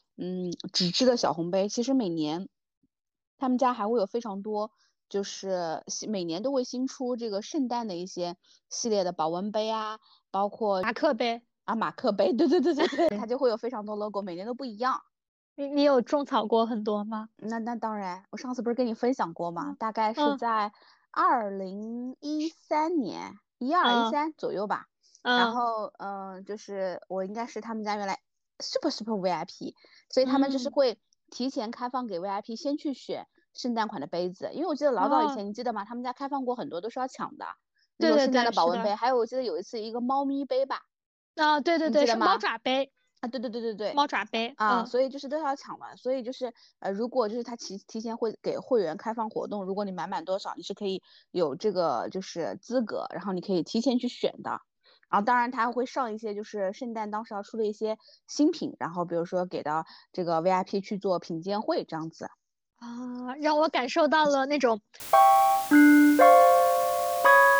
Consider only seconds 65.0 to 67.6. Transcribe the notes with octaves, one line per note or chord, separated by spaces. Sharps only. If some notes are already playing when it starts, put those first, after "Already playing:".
E5 G5 C#6
D4 F#6 C7
C5 D5 F5 C#6
C#5 B5 C#6 D#6 G#6